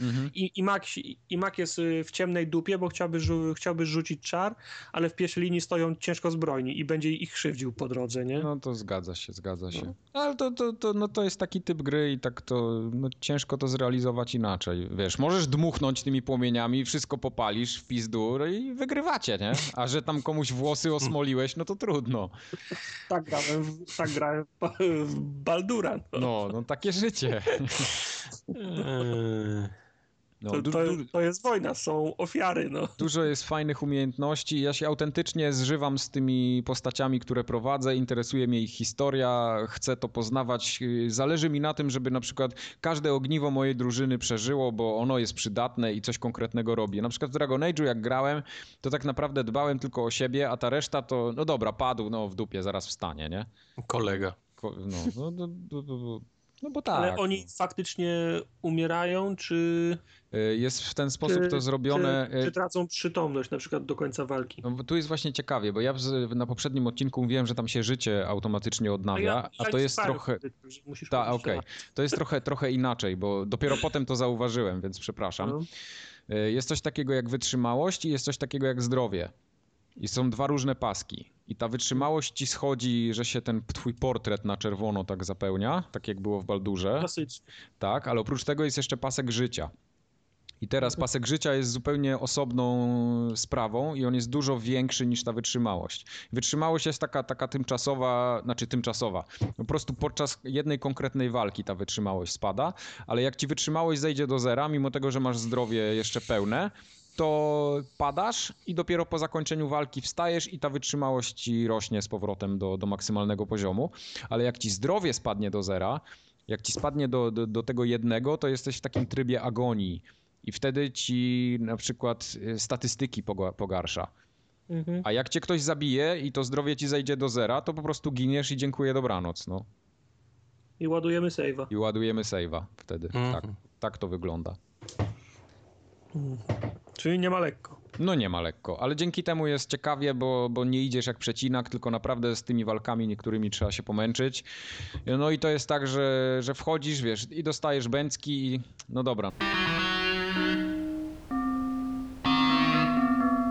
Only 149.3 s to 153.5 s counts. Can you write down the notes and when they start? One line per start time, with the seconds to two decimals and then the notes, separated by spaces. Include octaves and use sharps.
149.41 G3 E4
149.54 F#3
149.67 E3
149.79 F#3
150.36 D#4
151.31 C4
152.25 D#3 C4
152.50 B3
152.73 B3
152.97 C4
153.20 B3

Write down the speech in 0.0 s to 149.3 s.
Mhm. I, i, mak, I mak jest w ciemnej dupie, bo chciałby, chciałby rzucić czar, ale w pierwszej linii stoją ciężko zbrojni i będzie ich krzywdził po drodze, nie? No to zgadza się, zgadza się. No. Ale to, to, to, no to jest taki typ gry i tak to no, ciężko to zrealizować inaczej. Wiesz, możesz dmuchnąć tymi płomieniami, wszystko popalisz w pizdur i wygrywacie, nie? A że tam komuś włosy osmoliłeś, no to trudno. Tak grałem, w, tak grałem w Baldura. No, no, no takie życie. No, to, to, to, jest wojna, są ofiary. No. Dużo jest fajnych umiejętności. Ja się autentycznie zżywam z tymi postaciami, które prowadzę. Interesuje mnie ich historia, chcę to poznawać. Zależy mi na tym, żeby na przykład każde ogniwo mojej drużyny przeżyło, bo ono jest przydatne i coś konkretnego robi. Na przykład w Dragon Age'u jak grałem, to tak naprawdę dbałem tylko o siebie, a ta reszta to, no dobra, padł, no w dupie, zaraz wstanie, nie? Kolega. Ko no, no, no, no no bo tak. Ale oni faktycznie umierają, czy. Y, jest w ten sposób czy, to zrobione. Czy, y, czy, tracą przytomność na przykład do końca walki? No, tu jest właśnie ciekawie, bo ja na poprzednim odcinku mówiłem, że tam się życie automatycznie odnawia, a, ja, a to jest trochę. Tak, okej. Okay. To jest trochę, trochę inaczej, bo dopiero potem to zauważyłem, więc przepraszam. No. Y, jest coś takiego jak wytrzymałość i jest coś takiego jak zdrowie. I są dwa różne paski. I ta wytrzymałość ci schodzi, że się ten twój portret na czerwono tak zapełnia, tak jak było w Baldurze. Klasycznie. Tak, ale oprócz tego jest jeszcze pasek życia. I teraz pasek życia jest zupełnie osobną sprawą i on jest dużo większy niż ta wytrzymałość. Wytrzymałość jest taka, taka tymczasowa, znaczy tymczasowa. Po prostu podczas jednej konkretnej walki ta wytrzymałość spada, ale jak ci wytrzymałość zejdzie do zera, mimo tego, że masz zdrowie jeszcze pełne, to padasz i dopiero po zakończeniu walki wstajesz i ta wytrzymałość ci rośnie z powrotem do, do maksymalnego poziomu. Ale jak ci zdrowie spadnie do zera, jak ci spadnie do, do, do tego jednego, to jesteś w takim trybie agonii i wtedy ci na przykład y, statystyki pogarsza. Mhm. A jak cię ktoś zabije i to zdrowie ci zejdzie do zera, to po prostu giniesz i dziękuję dobranoc, no. I ładujemy save'a. I ładujemy save'a wtedy. Mhm. Tak, tak to wygląda. Mhm. Czyli nie ma lekko. No nie ma lekko, ale dzięki temu jest ciekawie, bo, bo nie idziesz jak przecinak, tylko naprawdę z tymi walkami niektórymi trzeba się pomęczyć. No i to jest tak, że, że wchodzisz, wiesz, i dostajesz bęcki i no dobra,